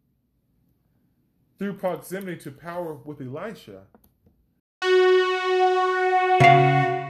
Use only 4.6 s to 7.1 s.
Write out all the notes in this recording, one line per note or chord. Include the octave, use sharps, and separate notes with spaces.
F#4
C#3 F5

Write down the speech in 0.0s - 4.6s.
through proximity to power with Elisha